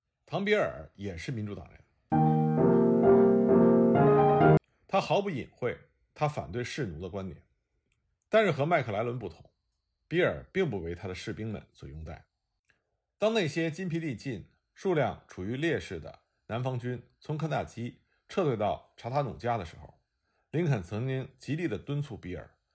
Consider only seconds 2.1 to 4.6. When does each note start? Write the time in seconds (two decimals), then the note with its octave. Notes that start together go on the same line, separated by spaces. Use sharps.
2.12 D#3 A#3 G5
2.57 C3 F3 A#3
3.03 C3 G3 A#3 F5
3.49 C3 F3 A#3
3.95 D3 G#3 F5
4.06 D#5
4.18 G5
4.29 D#5
4.40 D#3 G3 F5